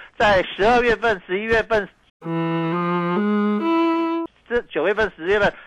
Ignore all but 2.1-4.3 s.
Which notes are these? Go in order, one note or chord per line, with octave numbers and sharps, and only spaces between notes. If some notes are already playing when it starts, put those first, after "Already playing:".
E3
F3
G#3
E4